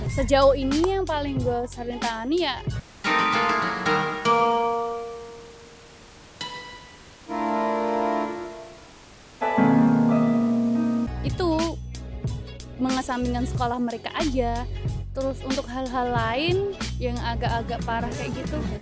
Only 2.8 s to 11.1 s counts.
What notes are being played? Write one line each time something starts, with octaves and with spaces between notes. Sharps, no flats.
A3 C4 D#4 G4 A#4 B4
G4 B4
G#3 A#3 F4 A4
E4
F#3
D#3 G3 G#3 A#4
A#3
B5
A3 D4 E4 F4 A#4
A4 B4 D5 E5 G#5 A5
B2 D#3 G#3 A#3 C4 C#4
D#5 E5 D6
D#4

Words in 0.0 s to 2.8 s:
sejauh ini yang paling gue sering tangani ya